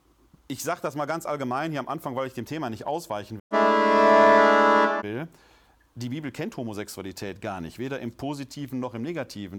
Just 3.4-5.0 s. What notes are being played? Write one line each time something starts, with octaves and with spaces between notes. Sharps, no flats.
G#3 A3 D4 E4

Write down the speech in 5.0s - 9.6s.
will die Bibel kennt Homosexualität gar nicht, weder im positiven noch im negativen.